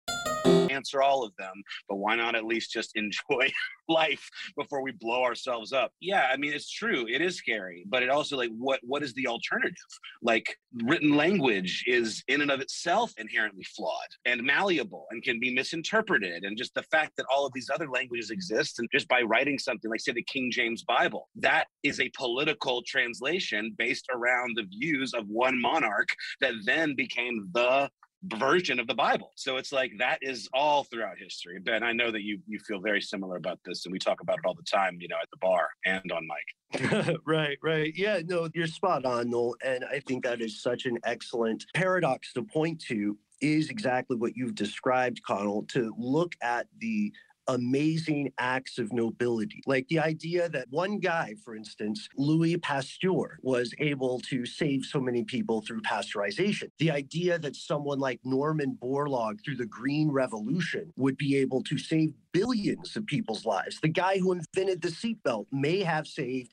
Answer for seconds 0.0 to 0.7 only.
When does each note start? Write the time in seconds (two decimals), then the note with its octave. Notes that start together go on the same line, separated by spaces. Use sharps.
0.08 F5
0.26 D#5
0.45 C3 F3